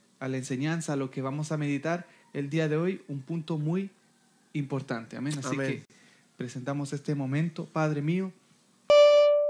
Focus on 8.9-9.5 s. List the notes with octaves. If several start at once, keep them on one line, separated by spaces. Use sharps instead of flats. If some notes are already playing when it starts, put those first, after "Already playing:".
Already playing: D5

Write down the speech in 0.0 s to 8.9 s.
a la enseñanza, a lo que vamos a meditar el día de hoy, un punto muy importante. Amén. Así que presentamos este momento, Padre mío.